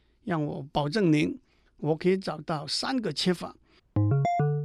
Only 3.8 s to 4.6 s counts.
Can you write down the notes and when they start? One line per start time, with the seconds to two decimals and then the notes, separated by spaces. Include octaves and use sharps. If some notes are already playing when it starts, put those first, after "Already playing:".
3.96 G#2
4.11 C#3
4.25 F5
4.40 D3